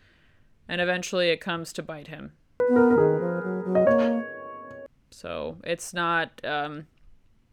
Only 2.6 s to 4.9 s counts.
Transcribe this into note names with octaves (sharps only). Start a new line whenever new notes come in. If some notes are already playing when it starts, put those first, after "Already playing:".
Already playing: B4
B3
A#4
A#4
D#3 G#4
F3
F#3
F#3
D#5
A#3 C#5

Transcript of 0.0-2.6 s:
And eventually it comes to bite him.